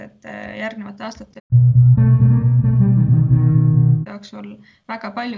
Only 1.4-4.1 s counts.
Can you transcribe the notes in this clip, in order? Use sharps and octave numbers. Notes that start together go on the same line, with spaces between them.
B2
B2
B2 A3
B2 A3
A#3
B2
B2 A3
G3
B2
D#3
B2 D#3
B2 D#3
B2
B2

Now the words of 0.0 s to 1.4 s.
et järgnevate aastate